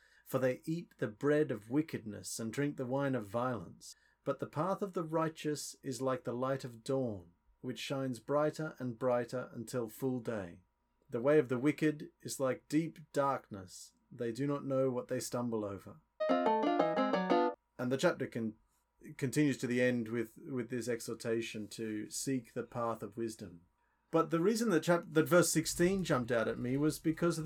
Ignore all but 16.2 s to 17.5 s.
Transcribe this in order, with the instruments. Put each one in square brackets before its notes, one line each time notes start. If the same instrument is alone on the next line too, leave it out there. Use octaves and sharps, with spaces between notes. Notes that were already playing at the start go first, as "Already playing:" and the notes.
Already playing: [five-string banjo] D#5
C4 F4
A3
D4 F4
E3 D#5
G#3 C4
F#3 D5
B3 D4 F4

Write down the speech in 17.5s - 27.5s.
And the chapter can, continues to the end with, with this exhortation to seek the path of wisdom. But the reason that chap- that verse 16 jumped out at me was because of